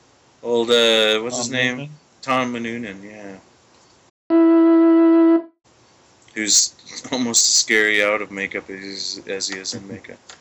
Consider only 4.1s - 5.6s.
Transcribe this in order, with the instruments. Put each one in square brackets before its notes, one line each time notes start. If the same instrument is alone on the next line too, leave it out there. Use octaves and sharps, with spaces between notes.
[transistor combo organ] E4